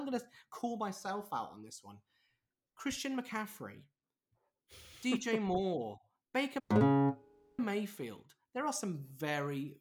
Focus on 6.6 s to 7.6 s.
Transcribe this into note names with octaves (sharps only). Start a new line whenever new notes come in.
G#2
G#3
C#3